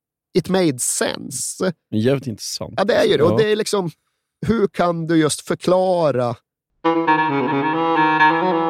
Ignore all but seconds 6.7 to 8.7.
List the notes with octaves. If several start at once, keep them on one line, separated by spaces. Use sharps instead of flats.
E3
E3
D#3
D#3
C#3
B2
D#3
C#3
D#3
E3
D#3
D#3
E3
F#3
E3